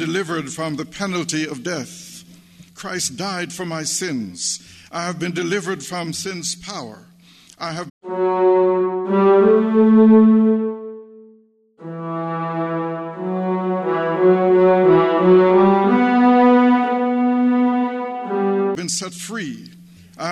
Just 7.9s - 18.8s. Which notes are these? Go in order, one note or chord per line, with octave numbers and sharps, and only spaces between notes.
F#3
G3
A3
E3
F#3
E3
F#3
F#3
E3
F#3
G3
B3
B3
G3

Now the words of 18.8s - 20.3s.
been set free. I